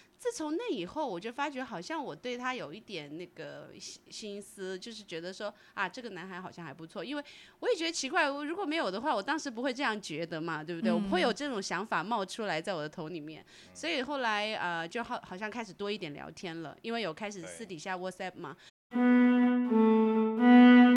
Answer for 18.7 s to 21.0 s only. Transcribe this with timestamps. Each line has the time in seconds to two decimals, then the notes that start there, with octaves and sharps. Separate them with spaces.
18.94 B3
19.68 A3
20.41 B3